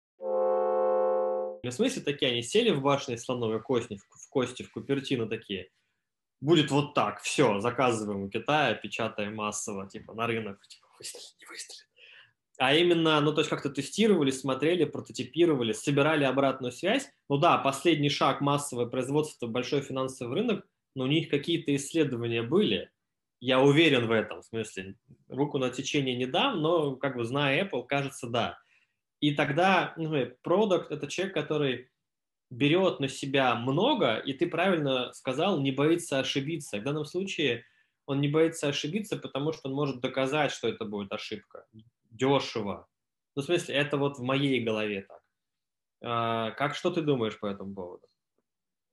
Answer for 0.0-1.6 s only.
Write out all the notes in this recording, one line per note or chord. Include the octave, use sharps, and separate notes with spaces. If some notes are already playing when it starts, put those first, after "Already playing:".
G#3 F#4 A4 C5